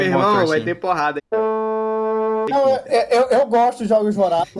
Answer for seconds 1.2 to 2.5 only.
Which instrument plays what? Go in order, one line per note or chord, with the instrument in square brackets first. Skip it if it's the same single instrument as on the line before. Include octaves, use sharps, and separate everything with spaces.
[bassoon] A3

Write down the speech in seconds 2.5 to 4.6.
aqui. eu, eu, eu gosto de Jogos Vorazes,